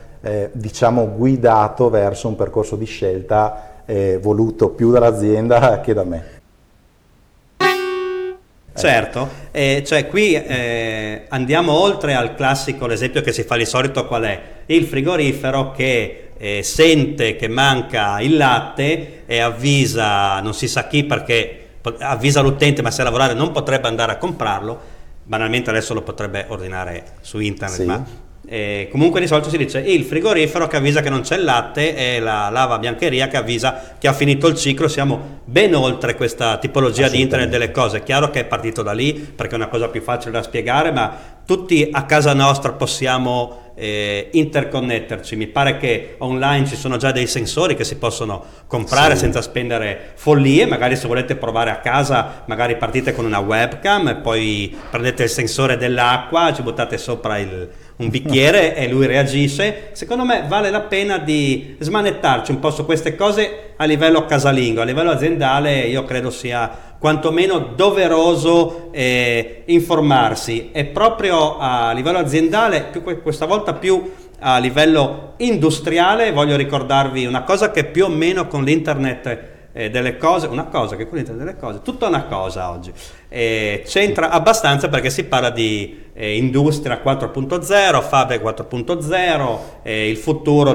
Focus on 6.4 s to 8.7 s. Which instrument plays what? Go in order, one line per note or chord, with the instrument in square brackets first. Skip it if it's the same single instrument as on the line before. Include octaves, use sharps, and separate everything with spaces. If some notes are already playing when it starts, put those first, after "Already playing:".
[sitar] F#4 G4